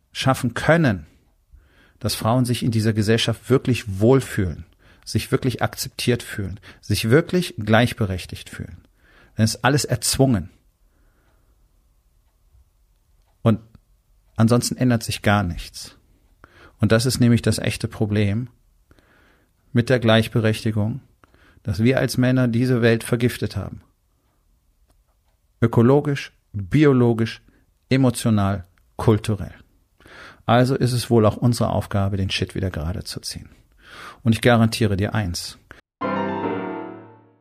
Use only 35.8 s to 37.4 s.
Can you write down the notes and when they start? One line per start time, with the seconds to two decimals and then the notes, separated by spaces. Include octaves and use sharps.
36.01 G2 E3 G3 C4 C6
36.16 A#5
36.28 A5
36.43 A2 F#3 A#3 D4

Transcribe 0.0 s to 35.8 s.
schaffen können, dass Frauen sich in dieser Gesellschaft wirklich wohlfühlen, sich wirklich akzeptiert fühlen, sich wirklich gleichberechtigt fühlen. Denn es ist alles erzwungen. Und ansonsten ändert sich gar nichts. Und das ist nämlich das echte Problem mit der Gleichberechtigung, dass wir als Männer diese Welt vergiftet haben. Ökologisch, biologisch, emotional, kulturell. Also ist es wohl auch unsere Aufgabe, den Shit wieder gerade zu ziehen. Und ich garantiere dir eins.